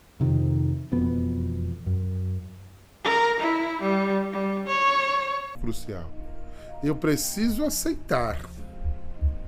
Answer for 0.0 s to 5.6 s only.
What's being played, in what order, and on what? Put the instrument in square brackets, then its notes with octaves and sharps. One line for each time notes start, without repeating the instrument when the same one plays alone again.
[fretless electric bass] F2 C3 D#3 F3
E1 F2 B2 B3
F#2
[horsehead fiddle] A#4
E4
G3
G3
C#5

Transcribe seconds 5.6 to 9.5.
crucial. Eu preciso aceitar